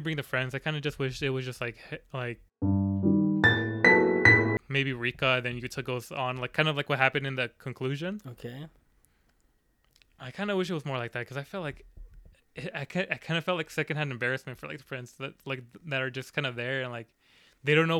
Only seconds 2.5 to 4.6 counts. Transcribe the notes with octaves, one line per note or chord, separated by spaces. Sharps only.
G2
D#3 G3
A2 A6
F#3 B3 E4 A4 B6
A2 B6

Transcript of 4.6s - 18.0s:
maybe Rika, then Yuta goes on like kind of like what happened in the conclusion. Okay. I kind of wish it was more like that because I felt like it, I kind I kind of felt like secondhand embarrassment for like the friends that like that are just kind of there and like they don't know